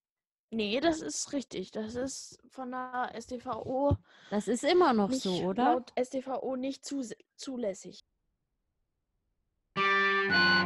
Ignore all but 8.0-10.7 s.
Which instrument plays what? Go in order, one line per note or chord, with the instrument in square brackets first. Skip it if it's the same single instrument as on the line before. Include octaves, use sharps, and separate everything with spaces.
[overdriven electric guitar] G3 [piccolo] D6
[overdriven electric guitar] F#2 F4 [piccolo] F#6